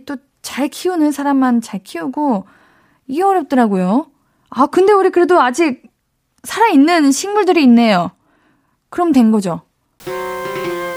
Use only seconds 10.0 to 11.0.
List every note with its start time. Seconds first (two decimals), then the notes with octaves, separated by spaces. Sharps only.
10.07 F#3 C5
10.45 G3
10.55 F#3
10.64 F3